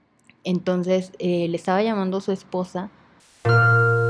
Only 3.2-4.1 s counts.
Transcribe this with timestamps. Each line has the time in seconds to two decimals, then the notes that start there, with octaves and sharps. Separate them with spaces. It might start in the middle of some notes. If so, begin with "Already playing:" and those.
3.45 A#2 F6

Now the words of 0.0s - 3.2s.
Entonces eh, le estaba llamando a su esposa